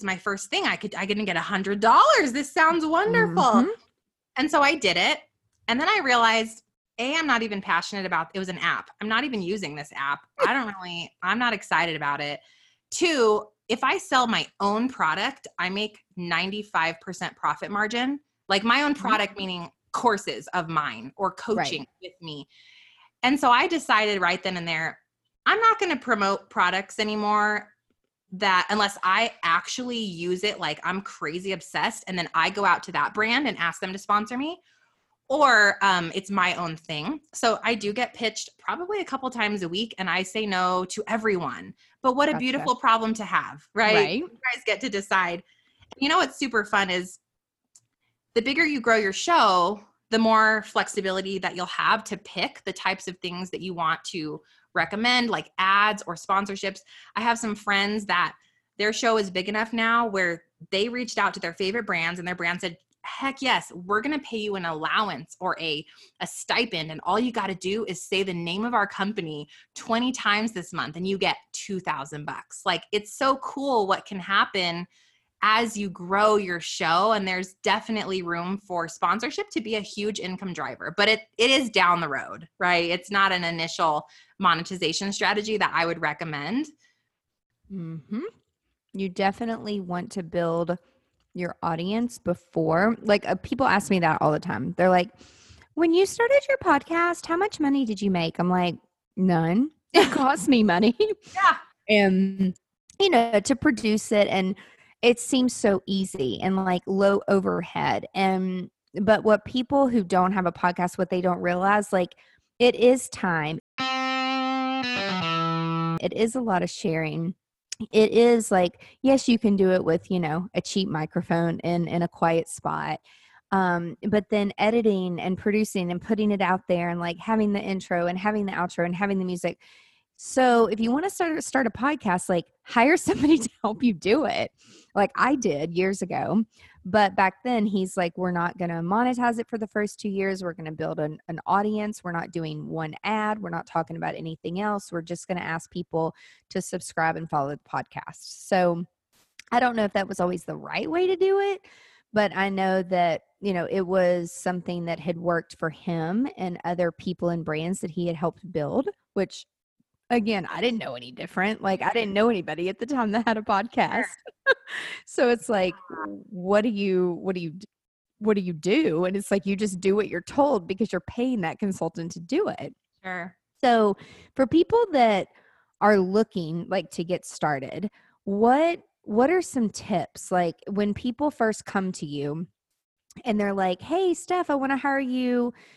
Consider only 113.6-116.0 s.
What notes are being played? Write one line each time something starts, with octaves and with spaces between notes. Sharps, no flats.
C4
B3
G3
F#3
E3